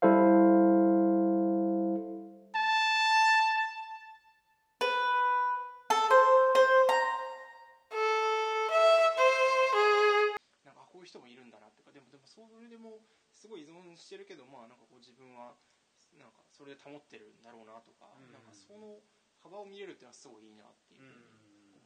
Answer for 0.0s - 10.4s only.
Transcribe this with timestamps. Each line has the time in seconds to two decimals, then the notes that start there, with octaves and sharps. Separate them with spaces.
0.02 G3 E4 A4 C5 F5
2.55 A5
4.81 B4
5.90 A4
6.11 C5
6.55 C5
6.89 A#5
7.94 A4
8.71 E5
9.18 C5
9.75 G#4